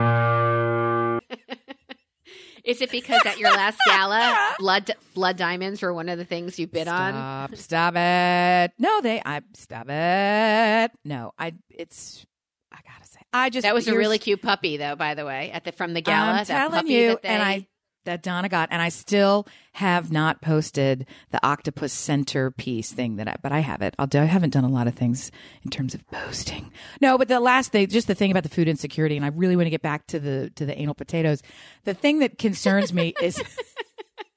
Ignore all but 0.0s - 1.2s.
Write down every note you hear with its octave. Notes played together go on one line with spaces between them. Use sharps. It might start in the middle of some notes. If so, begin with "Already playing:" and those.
Already playing: A#2